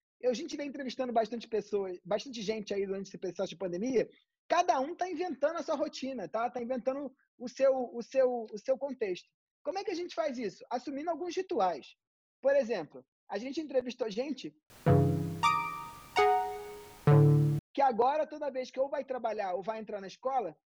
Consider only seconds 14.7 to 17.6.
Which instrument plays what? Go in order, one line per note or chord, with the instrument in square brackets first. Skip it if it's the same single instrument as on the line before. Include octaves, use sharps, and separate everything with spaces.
[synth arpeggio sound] G2 C#3 E3
A#5 D6 D#6 D7
G#4 F#5 A#5
A2 D3